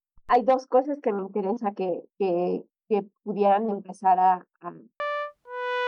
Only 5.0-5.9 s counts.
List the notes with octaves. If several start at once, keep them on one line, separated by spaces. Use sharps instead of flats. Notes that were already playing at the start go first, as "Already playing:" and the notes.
Already playing: D5
B4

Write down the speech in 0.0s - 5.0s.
hay dos cosas que me interesa que, que, que pudieran empezar a, a,